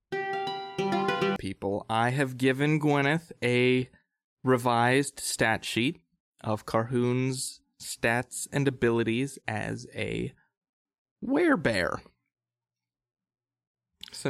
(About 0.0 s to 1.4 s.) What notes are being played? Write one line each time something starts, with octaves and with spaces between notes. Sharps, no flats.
G4
F5
B5
G3
F4
B4
G3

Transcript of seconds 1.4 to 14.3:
people, I have given Gwyneth a revised stat sheet of Carhoon's stats and abilities as a werebear. So